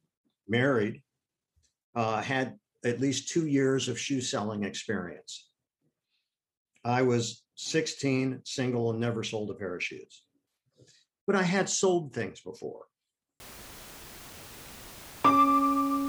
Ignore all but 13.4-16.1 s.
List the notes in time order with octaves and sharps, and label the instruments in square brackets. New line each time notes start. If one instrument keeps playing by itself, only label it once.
[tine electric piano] C#4 [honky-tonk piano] D6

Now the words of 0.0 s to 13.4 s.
married, uh, had at least two years of shoe selling experience. I was 16, single, and never sold a pair of shoes. But I had sold things before.